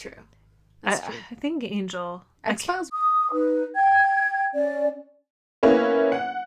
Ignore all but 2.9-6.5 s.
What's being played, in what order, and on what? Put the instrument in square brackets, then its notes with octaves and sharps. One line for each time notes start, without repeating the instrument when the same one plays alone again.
[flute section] D#6
D#4 B4
G5 G#6
C#4 D5
[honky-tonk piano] A#3 B3 C#4 E4
F#5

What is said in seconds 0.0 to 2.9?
true. That's I, true. I think Angel. X Files